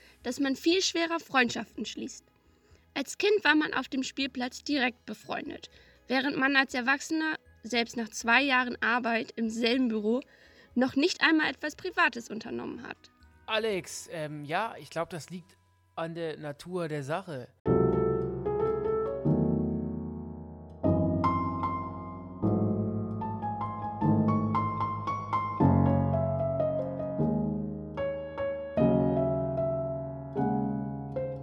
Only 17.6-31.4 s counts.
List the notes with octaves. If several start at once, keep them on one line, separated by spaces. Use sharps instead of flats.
C#2 C3 F#3 A4
A4
G#4
A4
G#4
A4
C#5
E2 D#3 F#3 A3
G#1 F#2 E3 D#5
C6
C6
A1 G#2 F#3 A3
A5
G#5
C6
G#5
A1 G#2 D#3 A3 A5
C#6
C6
C6
C#6
C6
F#1 F#2 C#3 A5
C#5
E5
E5
D#5
C5
D#5
D#2 D#3 G#3
C#5
C#5
D#2 C#3 F#3 D#5
E5
E5
D#2 C#3 G#3 F#5
C5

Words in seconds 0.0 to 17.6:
dass man viel schwerer Freundschaften schließt. Als Kind war man auf dem Spielplatz direkt befreundet, während man als Erwachsener, selbst nach zwei Jahren Arbeit im selben Büro, noch nicht einmal etwas Privates unternommen hat. Alex, ähm, ja, ich glaube, das liegt an der Natur der Sache.